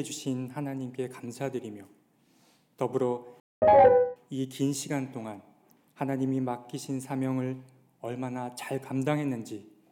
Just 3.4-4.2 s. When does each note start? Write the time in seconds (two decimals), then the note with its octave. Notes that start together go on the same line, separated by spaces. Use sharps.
3.62 D#5
3.67 G#5
3.73 C#5
3.78 G5
3.84 B4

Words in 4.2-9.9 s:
이긴 시간 동안 하나님이 맡기신 사명을 얼마나 잘 감당했는지